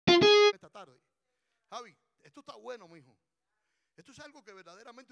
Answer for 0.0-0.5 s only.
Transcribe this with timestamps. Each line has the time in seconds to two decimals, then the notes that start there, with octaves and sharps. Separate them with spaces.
0.08 F4
0.22 G#4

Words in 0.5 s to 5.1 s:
esta tarde. Javi, esto está bueno, mi hijo. Esto es algo que verdaderamente